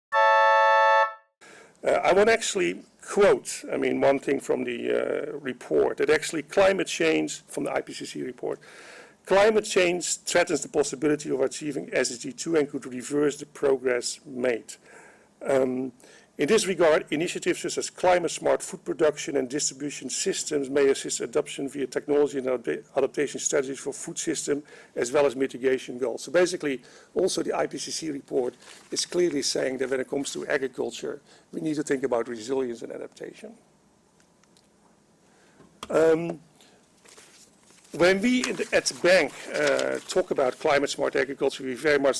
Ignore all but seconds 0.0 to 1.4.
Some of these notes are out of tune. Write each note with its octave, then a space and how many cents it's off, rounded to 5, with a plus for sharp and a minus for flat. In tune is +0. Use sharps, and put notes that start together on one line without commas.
C#5 +0 E5 +0 A5 +0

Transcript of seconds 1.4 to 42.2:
Uh, I want to actually quote, I mean, one thing from the uh, report, that actually climate change, from the IPCC report, Climate change threatens the possibility of achieving SDG2 and could reverse the progress made. Um, in this regard, initiatives such as climate-smart food production and distribution systems may assist adoption via technology and adaptation strategies for food system, as well as mitigation goals. So basically, also the IPCC report is clearly saying that when it comes to agriculture, we need to think about resilience and adaptation. Um, when we the, at the bank uh, talk about climate smart agriculture, we very much